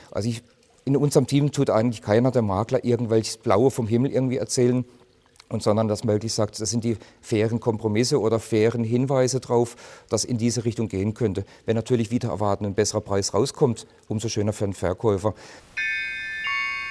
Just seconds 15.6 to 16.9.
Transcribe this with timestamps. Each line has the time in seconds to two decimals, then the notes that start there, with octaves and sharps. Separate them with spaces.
15.77 G6 A6 C7 C#7 D#7
16.44 C#6 C7 C#7 F7